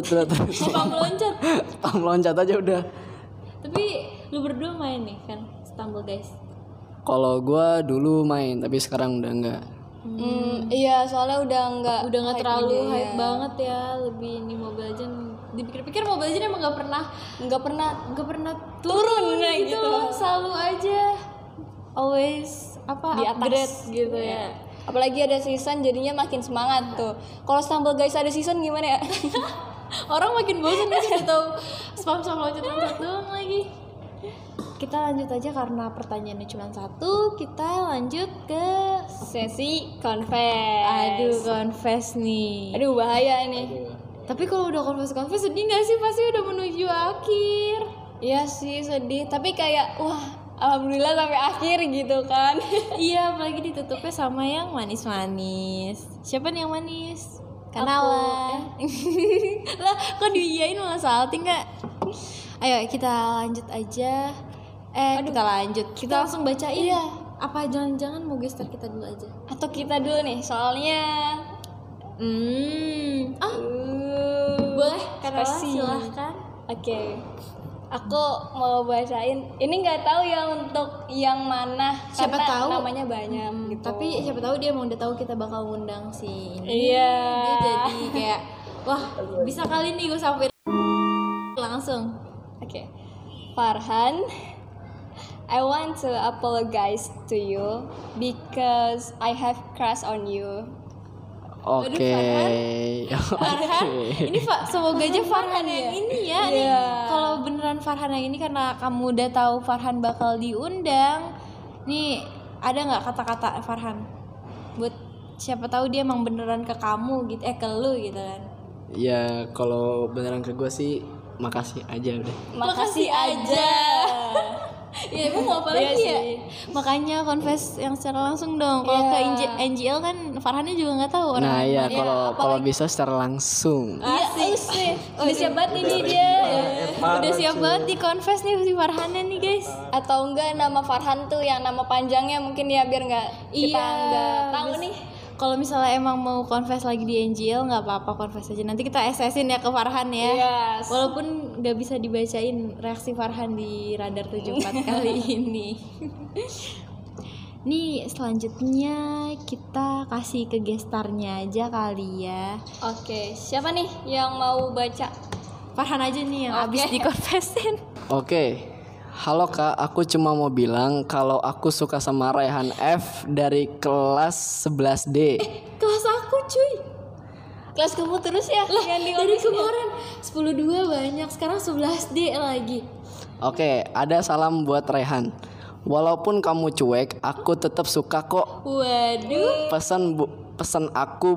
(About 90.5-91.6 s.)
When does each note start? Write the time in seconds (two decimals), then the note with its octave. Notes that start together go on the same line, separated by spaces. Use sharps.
90.66 G#3 E4 A#5 D6